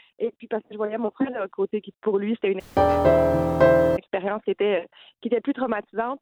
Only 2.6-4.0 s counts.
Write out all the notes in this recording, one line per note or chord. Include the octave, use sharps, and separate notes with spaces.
E1 D5 G5
E3 C5 E5
E3
E3 C5 E5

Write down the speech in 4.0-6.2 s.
expérience qui était qui était plus traumatisante.